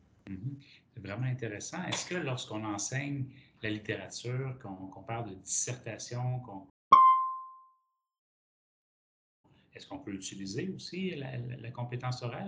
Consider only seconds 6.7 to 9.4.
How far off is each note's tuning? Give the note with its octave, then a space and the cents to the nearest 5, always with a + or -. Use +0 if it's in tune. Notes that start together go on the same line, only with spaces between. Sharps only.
C6 +0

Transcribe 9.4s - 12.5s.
est-ce qu'on peut utiliser aussi la, compétence orale?